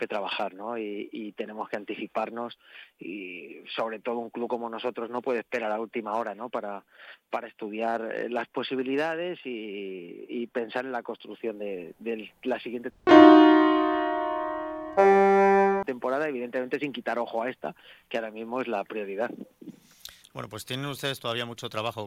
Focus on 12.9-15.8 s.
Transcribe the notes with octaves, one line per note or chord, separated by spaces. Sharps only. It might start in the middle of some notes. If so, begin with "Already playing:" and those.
D#4 F4 F#4
G3